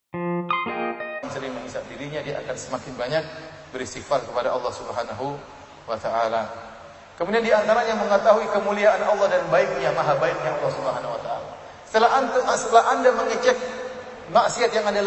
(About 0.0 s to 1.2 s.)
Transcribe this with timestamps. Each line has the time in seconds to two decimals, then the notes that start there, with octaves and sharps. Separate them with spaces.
0.14 F3
0.51 C6 D#6
0.66 A#3 F4 G#4 D#5 G5
1.00 D#5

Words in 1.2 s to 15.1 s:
yang sering menghisap dirinya dia akan semakin banyak beristighfar kepada Allah Subhanahu wa taala. Kemudian di antaranya mengetahui kemuliaan Allah dan baiknya, maha baiknya Allah Subhanahu wa taala. Setelah anda, setelah anda mengecek maksiat yang anda